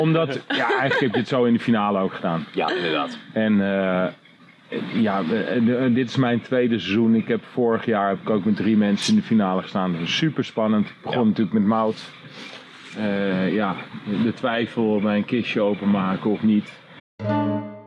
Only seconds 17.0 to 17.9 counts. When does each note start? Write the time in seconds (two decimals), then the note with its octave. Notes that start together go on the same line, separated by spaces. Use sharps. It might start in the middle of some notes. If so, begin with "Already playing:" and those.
17.19 A2
17.24 G#3
17.29 D4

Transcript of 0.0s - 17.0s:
omdat, ja, eigenlijk heb je het zo in de finale ook gedaan. Ja, inderdaad. En eh, ja, dit is mijn tweede seizoen. Ik heb vorig jaar heb ik ook met drie mensen in de finale gestaan. Dat was super spannend. Ik begon Ja. natuurlijk met Mout. Eh, ja, de twijfel bij een kistje openmaken of niet.